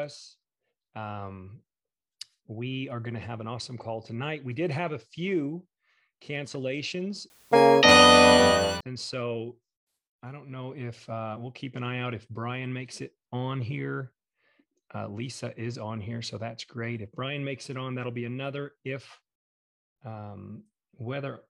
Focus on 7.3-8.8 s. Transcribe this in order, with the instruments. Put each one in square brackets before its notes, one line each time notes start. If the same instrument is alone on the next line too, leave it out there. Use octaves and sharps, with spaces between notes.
[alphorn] C#3 [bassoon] A#3 [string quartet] G#5
[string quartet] F2 G3 F#6 [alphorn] B3 [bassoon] D4 [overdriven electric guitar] D#5
[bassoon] G2